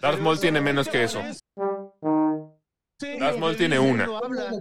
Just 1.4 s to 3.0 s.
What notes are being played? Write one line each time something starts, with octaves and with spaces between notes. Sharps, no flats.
G3
D#3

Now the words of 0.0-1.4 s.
Darth Maul tiene menos que eso.